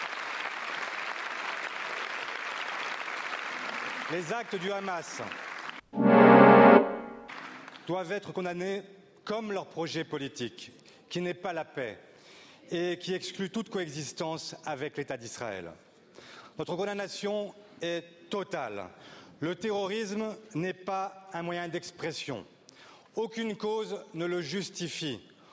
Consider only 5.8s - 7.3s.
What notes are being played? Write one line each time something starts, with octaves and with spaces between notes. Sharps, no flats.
C3 G3 G#3 A#3 C#4 D4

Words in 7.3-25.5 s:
doivent être condamnés comme leur projet politique, qui n'est pas la paix et qui exclut toute coexistence avec l'État d'Israël. Notre condamnation est totale. Le terrorisme n'est pas un moyen d'expression. Aucune cause ne le justifie.